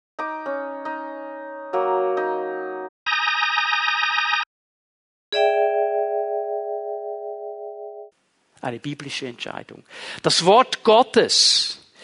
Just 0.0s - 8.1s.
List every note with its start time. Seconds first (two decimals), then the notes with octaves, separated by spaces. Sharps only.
0.19 D#4 D6
0.46 C#4
0.85 D#4
1.73 F#3 A#3
2.17 D#4
3.06 G#5 A#5 D#6 G6 A#6
5.32 G#4 D5 E5 G5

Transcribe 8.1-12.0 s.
Eine biblische Entscheidung. Das Wort Gottes